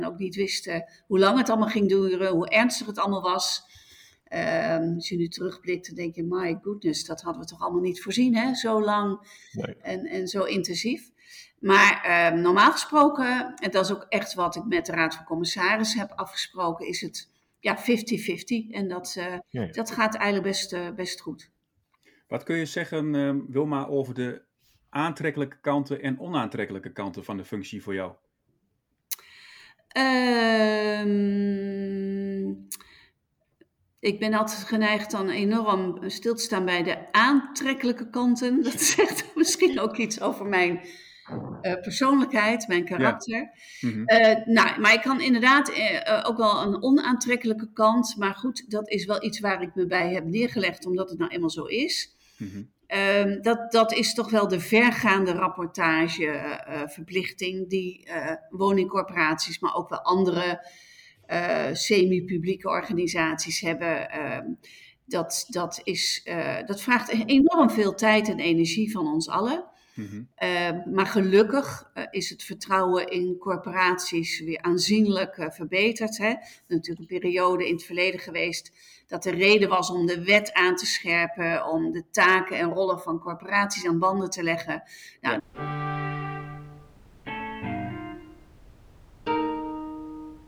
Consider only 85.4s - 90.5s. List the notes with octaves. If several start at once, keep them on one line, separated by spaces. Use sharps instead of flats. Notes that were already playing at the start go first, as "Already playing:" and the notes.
D3 G4
A3 C#4 A4
G2 B2 G3 D#4 F5
D#4 F4
D#4 A4 A#4